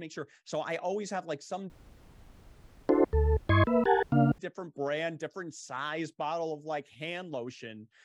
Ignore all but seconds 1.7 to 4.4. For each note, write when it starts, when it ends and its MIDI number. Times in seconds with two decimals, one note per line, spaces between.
2.89 3.04 62
2.89 3.04 64
2.89 3.04 66
2.89 3.04 69
2.89 3.04 72
3.13 3.37 38
3.13 3.37 69
3.49 3.64 43
3.49 3.64 64
3.49 3.64 75
3.49 3.64 84
3.49 3.64 85
3.49 3.64 92
3.67 3.84 58
3.67 3.84 71
3.67 3.84 76
3.85 4.02 67
3.85 4.02 70
3.85 4.02 78
3.85 4.02 80
3.85 4.02 81
4.12 4.32 49
4.12 4.32 58
4.12 4.32 62
4.12 4.32 77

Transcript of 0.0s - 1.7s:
make sure. So I always have like some